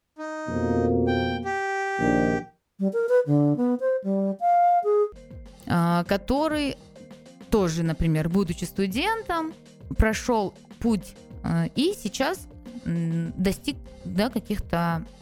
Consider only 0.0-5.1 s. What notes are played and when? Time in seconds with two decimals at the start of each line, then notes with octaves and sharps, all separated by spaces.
0.18 D#4
0.48 F2 B2 A#3
1.07 G5
1.45 G4
1.99 A#1 D#3
2.80 G3
2.93 A#4
3.09 B4
3.27 D3
3.57 B3
3.80 C5
4.04 G3
4.40 F5
4.84 G#4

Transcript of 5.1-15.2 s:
а, который тоже, например, будучи студентом, прошел путь э, и сейчас достиг да, каких-то